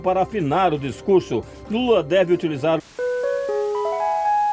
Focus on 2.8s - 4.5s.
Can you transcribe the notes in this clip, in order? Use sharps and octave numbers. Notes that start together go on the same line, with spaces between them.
B4
C#5
G#4
B5
E5
F#5
G#5
G#5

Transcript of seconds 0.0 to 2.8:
para afinar o discurso. Lula deve utilizar